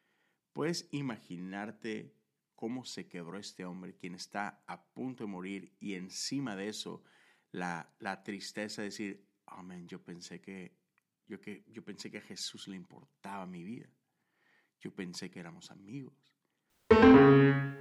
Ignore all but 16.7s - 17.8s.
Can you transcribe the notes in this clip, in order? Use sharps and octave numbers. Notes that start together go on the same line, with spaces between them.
A3
C4
C#3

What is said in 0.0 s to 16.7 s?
¿Puedes imaginarte cómo se quebró este hombre, quien está a punto de morir, y encima de eso la, la tristeza de decir, amén, yo pensé que yo, que yo pensé que a Jesús le importaba mi vida. Yo pensé que éramos amigos.